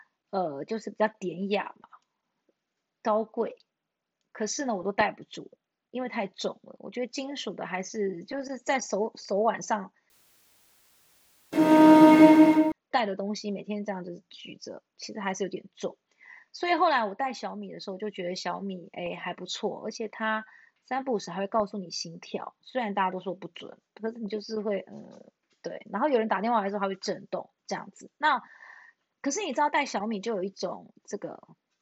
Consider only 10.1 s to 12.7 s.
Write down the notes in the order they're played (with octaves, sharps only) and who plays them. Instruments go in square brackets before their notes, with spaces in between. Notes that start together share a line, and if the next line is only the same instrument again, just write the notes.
[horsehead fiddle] D#4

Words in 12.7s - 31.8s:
戴的东西，每天这样子举着，其实还是有点重。所以后来我戴小米的时候，就觉得小米哎还不错，而且它三不五时还会告诉你心跳，虽然大家都说不准，可是你就是会呃对。然后有人打电话来时候，它会震动这样子。那可是你知道戴小米就有一种这个